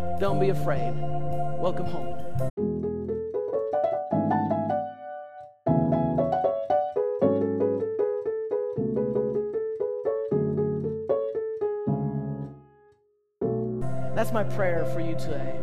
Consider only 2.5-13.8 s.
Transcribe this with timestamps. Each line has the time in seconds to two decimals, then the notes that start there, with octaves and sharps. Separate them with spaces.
2.57 E1 E2 B2 G#3 G#4
2.83 G#4
3.08 A4
3.34 G#4 B4
3.48 B4
3.53 A4 C#5
3.73 D5 F#5
3.84 E5
3.92 D5 F#5
4.11 G#1 G#2 E3 A3 D4 E5 G#5
4.30 F#5 A5
4.50 E5 G#5
4.70 D5 F#5
5.66 E1 D2 C#3 E3 B3 E5 G#5
5.92 E5 G#5
6.18 C#5 E5
6.32 F#5
6.44 C#5 E5
6.70 D5 F#5
6.96 G#4 B4
7.22 G#2 F#3 C#4 A4 C#5
7.41 A4
7.60 G#4 B4
7.80 A4
7.99 G#4 B4
8.25 A4
8.51 G#4 B4
8.76 C#2 B2 A3 A4
8.96 G#4 B4
9.15 G#4 B4
9.35 G#4
9.53 A4
9.80 G#4 B4
10.05 A4 C#5
10.31 F#2 D3 A3 G#4
10.57 G#4
10.84 A4
11.09 A4 C#5
11.35 A4
11.61 G#4
11.86 D2 C#3 G#3 C#4
13.41 B1 B2 F#3 A3 A4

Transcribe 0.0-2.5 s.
Don't be afraid. Welcome home.